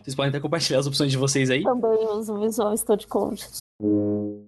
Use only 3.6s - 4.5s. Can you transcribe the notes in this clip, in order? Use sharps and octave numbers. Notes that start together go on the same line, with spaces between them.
G#2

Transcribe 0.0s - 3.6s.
Vocês podem até compartilhar as opções de vocês aí. Também uso o Visual Studio Code.